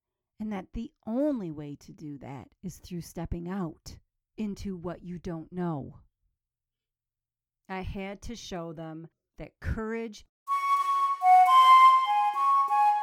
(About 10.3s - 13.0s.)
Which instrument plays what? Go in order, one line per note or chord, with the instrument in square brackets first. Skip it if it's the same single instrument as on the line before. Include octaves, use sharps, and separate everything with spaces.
[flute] C#6
C#6
F#5
C6
G#5
C#6
G#5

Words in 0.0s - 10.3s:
and that the only way to do that is through stepping out into what you don't know. I had to show them that courage